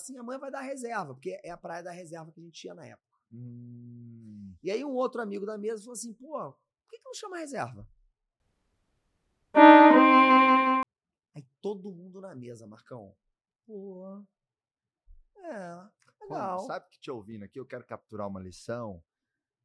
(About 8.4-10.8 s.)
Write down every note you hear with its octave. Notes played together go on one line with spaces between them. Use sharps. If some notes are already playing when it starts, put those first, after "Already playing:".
D4 D#4
C4